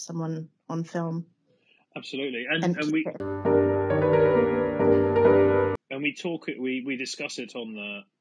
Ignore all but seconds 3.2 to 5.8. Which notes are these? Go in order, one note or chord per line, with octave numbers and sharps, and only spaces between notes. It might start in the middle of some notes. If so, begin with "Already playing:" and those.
Already playing: G2
G2 A#4
D#3 C#5
B4
A#4
B4
A#3
G2 A#4
A#4
G2 B4